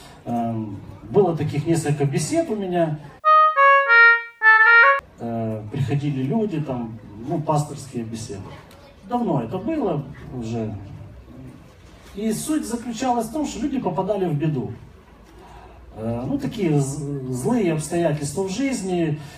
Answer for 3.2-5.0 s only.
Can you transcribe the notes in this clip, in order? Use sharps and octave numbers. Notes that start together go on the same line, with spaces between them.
D#5
C#5
A#4
A4
A4
A#4
C#5